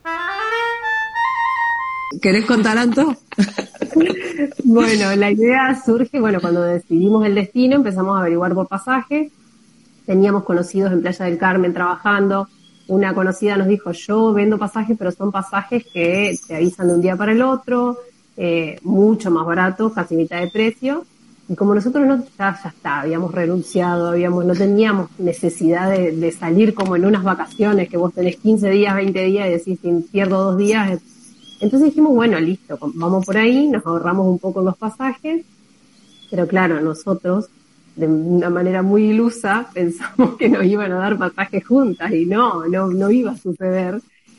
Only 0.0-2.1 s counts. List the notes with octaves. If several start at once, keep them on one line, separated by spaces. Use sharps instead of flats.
E4
F4
G4
A4
A#4
A5
A#5
C6
A#5
C6
A#5
C6